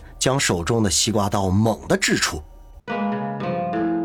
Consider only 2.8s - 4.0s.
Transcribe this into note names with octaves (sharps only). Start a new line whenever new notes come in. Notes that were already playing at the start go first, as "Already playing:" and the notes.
G#3 A#3 B4
C#3
G2 F3
A2 G#4